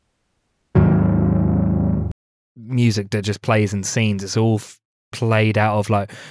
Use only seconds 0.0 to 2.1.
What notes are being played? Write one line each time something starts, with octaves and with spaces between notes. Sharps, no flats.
D#2 G#2 D#3 F#3